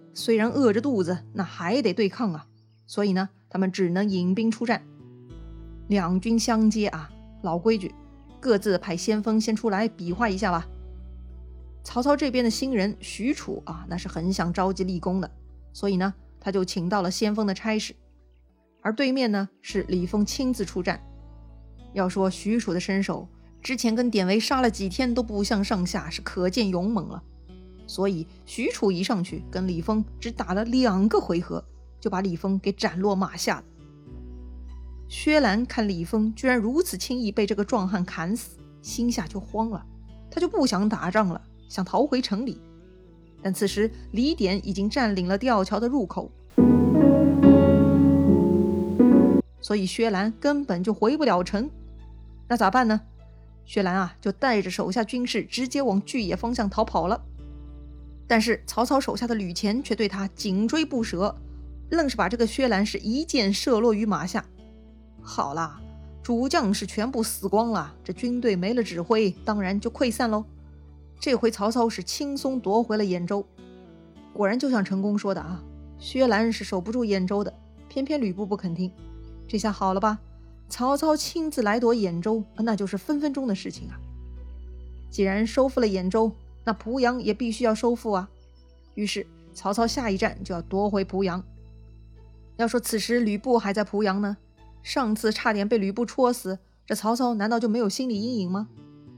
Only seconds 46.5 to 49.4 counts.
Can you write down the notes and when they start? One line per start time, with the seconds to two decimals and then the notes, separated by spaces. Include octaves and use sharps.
46.58 F2 D#3 G#3 B3
46.94 D#4
47.01 C#4
47.42 F2 D#3 G#3 C#4
48.26 F#2 F3 G#3
48.99 B3
49.11 F#2 F3 G#3 C#4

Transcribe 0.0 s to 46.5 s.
虽然饿着肚子，那还得对抗啊。所以呢，他们只能引兵出战。两军相接啊，老规矩，各自派先锋先出来比划一下吧。曹操这边的新人许褚啊，那是很想着急立功的，所以呢，他就请到了先锋的差事。而对面呢，是李丰亲自出战。要说许褚的身手。之前跟典韦杀了几天都不相上下，是可见勇猛了。所以许褚一上去跟李丰只打了两个回合，就把李丰给斩落马下了。薛兰看李丰居然如此轻易被这个壮汉砍死，心下就慌了，他就不想打仗了，想逃回城里。但此时李典已经占领了吊桥的入口，